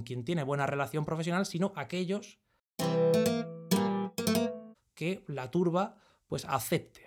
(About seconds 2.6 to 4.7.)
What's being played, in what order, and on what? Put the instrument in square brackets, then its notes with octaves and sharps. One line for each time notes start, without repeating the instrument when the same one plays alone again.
[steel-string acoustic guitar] C3 E3 G3 C4
A3
A#3
A#2 G3 A#3
A#3
A3
A#3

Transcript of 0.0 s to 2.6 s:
quien tiene buena relación profesional, sino aquellos